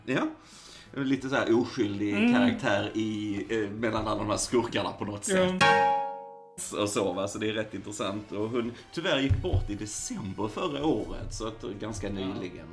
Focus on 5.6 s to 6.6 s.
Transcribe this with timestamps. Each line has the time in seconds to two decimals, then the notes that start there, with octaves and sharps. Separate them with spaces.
5.61 A#4 C#5 G5 G#5